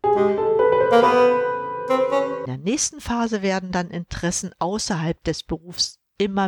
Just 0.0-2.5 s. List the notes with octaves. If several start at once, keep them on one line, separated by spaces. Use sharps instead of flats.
G#4
G#3 G4
A4
B4
B4
C5
A#3
B3 B4
C4
C#4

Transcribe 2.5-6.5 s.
der nächsten Phase werden dann Interessen außerhalb des Berufs immer